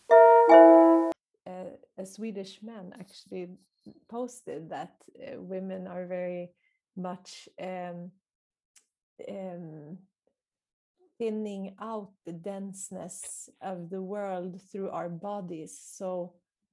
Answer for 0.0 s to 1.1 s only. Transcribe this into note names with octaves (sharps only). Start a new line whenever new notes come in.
A#4 E5
E4 C5 E5 G#5